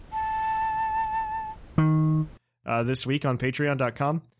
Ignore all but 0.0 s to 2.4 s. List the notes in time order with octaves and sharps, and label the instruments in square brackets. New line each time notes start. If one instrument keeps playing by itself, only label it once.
[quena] A5
[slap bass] D#3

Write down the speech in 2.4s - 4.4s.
uh, this week on Patreon.com.